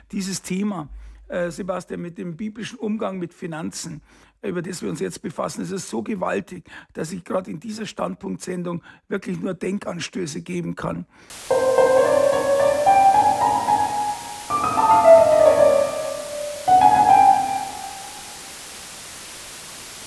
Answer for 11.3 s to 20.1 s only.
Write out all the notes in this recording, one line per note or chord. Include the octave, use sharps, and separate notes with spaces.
C5
C5
C#5
D5
C#5
D5
G5
G#5
A#5
G#5
D6
D#6
A5
F5
E5
D#5
D#5
D5
C#5
D5
F#5
G#5
G#5
G5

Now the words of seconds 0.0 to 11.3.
Dieses Thema, äh, Sebastian, mit dem biblischen Umgang mit Finanzen, über das wir uns jetzt befassen, ist es so gewaltig, dass ich gerade in dieser Standpunktsendung wirklich nur Denkanstöße geben kann.